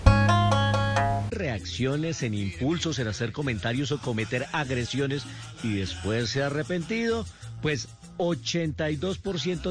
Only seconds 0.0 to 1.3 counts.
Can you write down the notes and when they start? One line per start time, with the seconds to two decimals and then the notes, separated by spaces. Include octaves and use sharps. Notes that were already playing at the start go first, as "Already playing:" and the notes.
0.06 G#2 C#4
0.29 F4
0.51 C#4
0.74 C#4
0.96 C#3